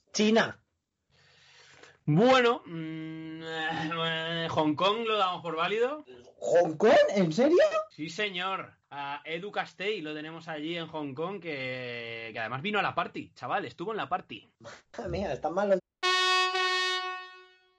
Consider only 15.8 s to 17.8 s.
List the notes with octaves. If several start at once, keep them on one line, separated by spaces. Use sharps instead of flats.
F#4
F#4